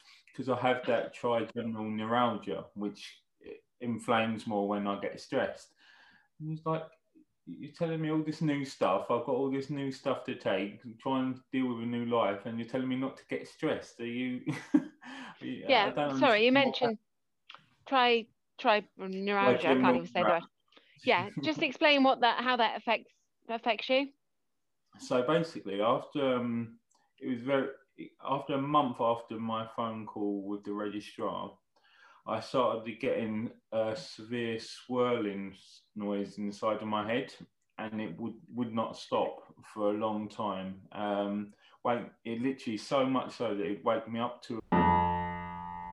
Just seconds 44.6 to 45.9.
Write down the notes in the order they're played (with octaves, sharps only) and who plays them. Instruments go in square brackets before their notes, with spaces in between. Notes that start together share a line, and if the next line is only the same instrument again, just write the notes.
[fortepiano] F2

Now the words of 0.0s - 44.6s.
Because I have that trigeminal neuralgia, which inflames more when I get stressed. And it's like, you're telling me all this new stuff. I've got all this new stuff to take, try and deal with a new life, and you're telling me not to get stressed. Are you? yeah. Sorry, you mentioned try try neuralgia. I can't even say that yeah just explain what that how that affects affects you so basically after um, it was very after a month after my phone call with the registrar i started getting a severe swirling noise inside of my head and it would would not stop for a long time. Um wait it literally so much so that it woke me up two